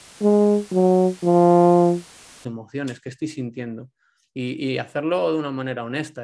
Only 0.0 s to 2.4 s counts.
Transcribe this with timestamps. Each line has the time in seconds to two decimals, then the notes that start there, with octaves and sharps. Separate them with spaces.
0.22 G#3
0.72 F#3
1.23 F3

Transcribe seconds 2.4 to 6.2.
emociones que estoy sintiendo y, hacerlo de una manera honesta.